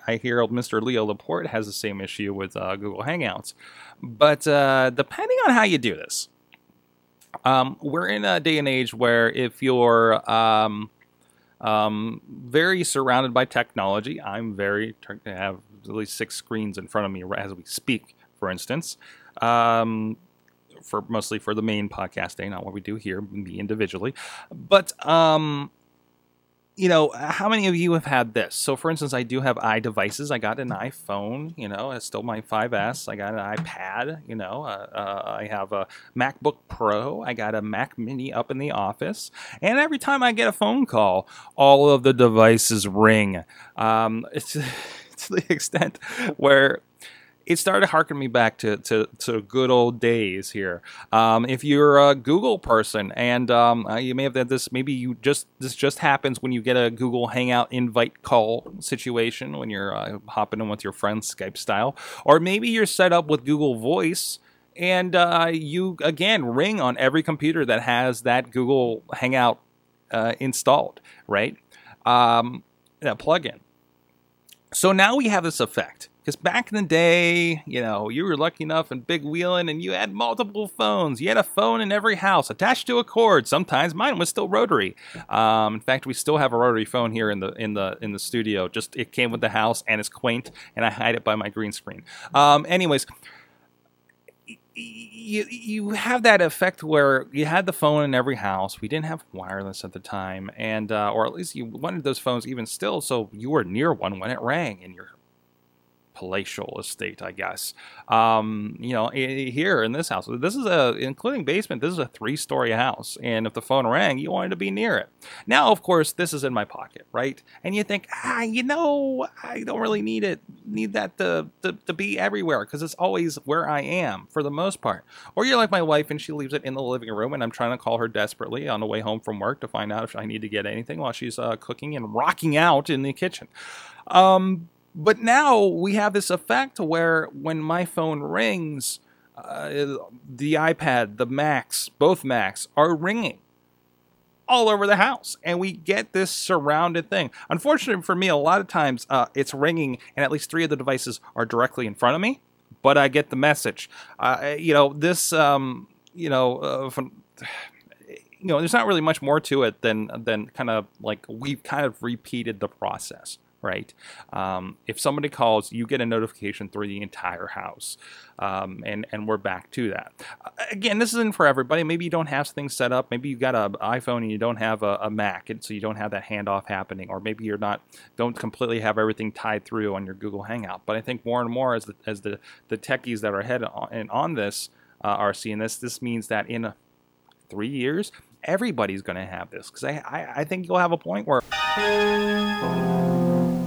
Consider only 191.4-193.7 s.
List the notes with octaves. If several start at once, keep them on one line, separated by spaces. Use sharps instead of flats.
D#5 G5 A#5 D#6 F#6 A6
G#3 G#4 A5 G#6 D#7
C3 F3 B3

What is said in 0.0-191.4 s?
I hear Mr. Leo Laporte has the same issue with uh, Google Hangouts, but uh, depending on how you do this, um, we're in a day and age where if you're um, um, very surrounded by technology, I'm very I have at least six screens in front of me as we speak. For instance, um, for mostly for the main podcasting, not what we do here, me individually. But um, you know, how many of you have had this? So, for instance, I do have iDevices. I got an iPhone, you know, it's still my 5S. I got an iPad, you know, uh, uh, I have a MacBook Pro. I got a Mac Mini up in the office. And every time I get a phone call, all of the devices ring. Um, it's to the extent where it started harking me back to, to, to good old days here. Um, if you're a Google person and um, uh, you may have had this, maybe you just this just happens when you get a Google Hangout invite call situation when you're uh, hopping in with your friends Skype style, or maybe you're set up with Google Voice and uh, you again ring on every computer that has that Google Hangout uh, installed, right? Um, that plugin. So now we have this effect because back in the day, you know, you were lucky enough and big wheeling and you had multiple phones. You had a phone in every house attached to a cord. Sometimes mine was still rotary. Um, in fact, we still have a rotary phone here in the in the in the studio. Just it came with the house and it's quaint and I hide it by my green screen. Um, anyways, you you have that effect where you had the phone in every house. We didn't have wireless at the time, and uh, or at least you wanted those phones even still, so you were near one when it rang, and you're palatial estate, I guess. Um, you know, here in this house, this is a, including basement, this is a three story house. And if the phone rang, you wanted to be near it. Now, of course, this is in my pocket, right? And you think, ah, you know, I don't really need it, need that to, to, to be everywhere because it's always where I am for the most part. Or you're like my wife and she leaves it in the living room and I'm trying to call her desperately on the way home from work to find out if I need to get anything while she's uh, cooking and rocking out in the kitchen. Um, but now we have this effect where when my phone rings, uh, the iPad, the Macs, both Macs are ringing all over the house, and we get this surrounded thing. Unfortunately for me, a lot of times uh, it's ringing, and at least three of the devices are directly in front of me, but I get the message. Uh, you know, this, um, you know, uh, from, you know, there's not really much more to it than than kind of like we've kind of repeated the process right? Um, if somebody calls, you get a notification through the entire house, um, and and we're back to that. Uh, again, this isn't for everybody. Maybe you don't have things set up. Maybe you got an iPhone and you don't have a, a, Mac, and so you don't have that handoff happening. Or maybe you're not don't completely have everything tied through on your Google Hangout. But I think more and more as the as the the techies that are ahead on, on this uh, are seeing this, this means that in three years everybody's going to have this because I, I, I, think you'll have a point where